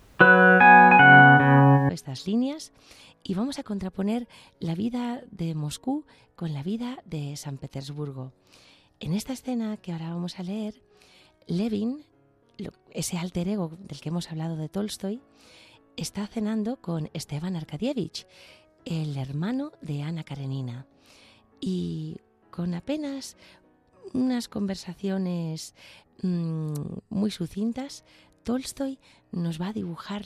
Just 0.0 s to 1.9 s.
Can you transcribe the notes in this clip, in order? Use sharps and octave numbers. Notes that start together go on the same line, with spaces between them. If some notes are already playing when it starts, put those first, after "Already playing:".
F#3 B4
B3 G#5
G#5
C#3 F#5
C#3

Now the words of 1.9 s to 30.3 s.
estas líneas, y vamos a contraponer la vida de Moscú con la vida de San Petersburgo. En esta escena que ahora vamos a leer, Levin, ese alter ego del que hemos hablado de Tolstoy, está cenando con Esteban Arkadievich, el hermano de Ana Karenina. Y con apenas unas conversaciones mm, muy sucintas, Tolstoy nos va a dibujar